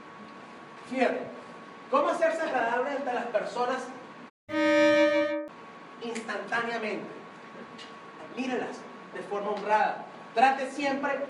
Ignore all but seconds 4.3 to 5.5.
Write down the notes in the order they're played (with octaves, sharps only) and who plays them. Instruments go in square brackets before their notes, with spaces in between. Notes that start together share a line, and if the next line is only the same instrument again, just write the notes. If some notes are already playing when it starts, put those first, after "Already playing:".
[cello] D#4 D5